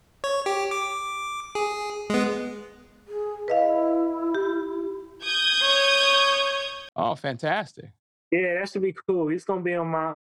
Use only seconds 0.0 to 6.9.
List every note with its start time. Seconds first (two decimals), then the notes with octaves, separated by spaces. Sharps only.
0.24 C#5
0.46 G4
0.71 D6
1.55 G#4
2.10 G#3 B3
3.07 G#4
3.48 E4 B4 D#5 F5
4.35 G4
5.23 D#6 G6 G#6
5.62 C#5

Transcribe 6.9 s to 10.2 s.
Oh, fantastic. Yeah, that should be cool. He's gonna be on my